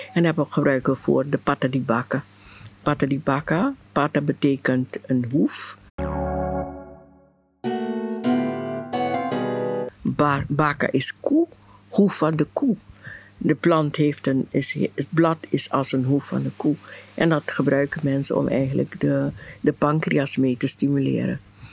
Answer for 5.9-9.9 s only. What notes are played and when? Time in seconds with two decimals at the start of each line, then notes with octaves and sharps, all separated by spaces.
5.98 D2 F#3 C#4
7.64 A3 A#3 F#4
8.24 A2 D3 B3 E4 F4 G4
8.92 D2 G#2 B3 E4 C#5 F#5
9.14 D2 C4 F5
9.31 B2 D#3 G3 G#4 B4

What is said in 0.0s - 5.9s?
En daar gebruiken we voor de pata di baka. Pata di baka, pata betekent een hoef.